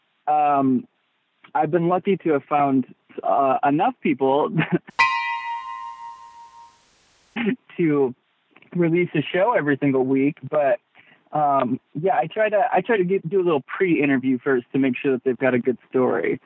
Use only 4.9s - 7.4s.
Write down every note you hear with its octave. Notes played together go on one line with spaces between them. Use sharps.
A#5 C6 B6 D7 D#7